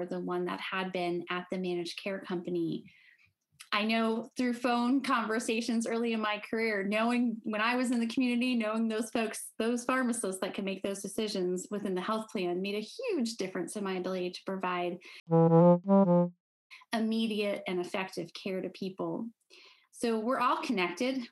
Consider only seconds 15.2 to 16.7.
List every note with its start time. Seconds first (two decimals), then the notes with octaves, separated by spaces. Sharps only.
15.29 E3
15.49 E3
15.61 F3
15.87 G3
16.05 F3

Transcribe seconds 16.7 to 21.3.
immediate and effective care to people. So we're all connected.